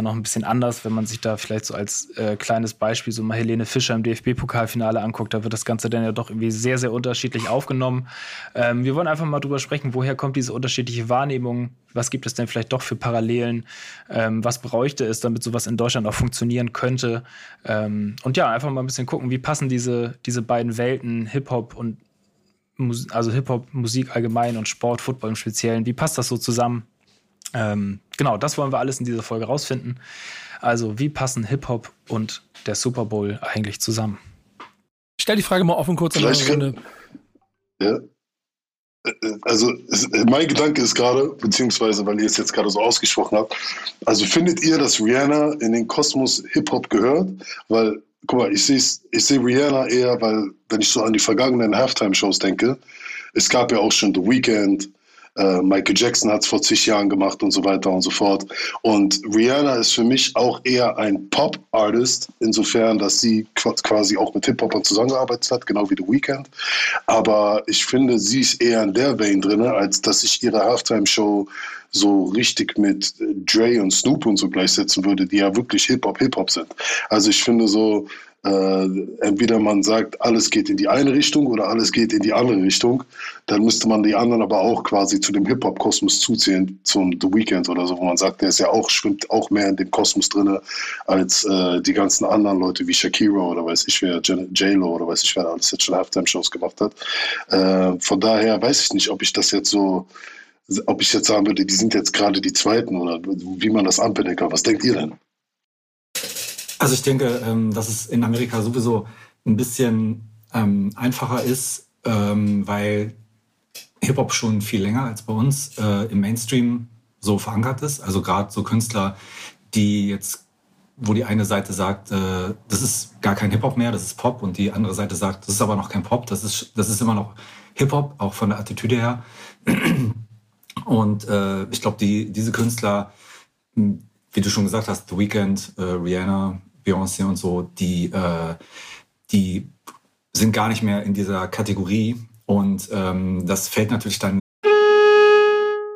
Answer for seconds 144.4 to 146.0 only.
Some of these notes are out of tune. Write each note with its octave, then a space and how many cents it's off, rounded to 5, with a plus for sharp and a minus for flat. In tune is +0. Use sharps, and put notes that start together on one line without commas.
G#4 +15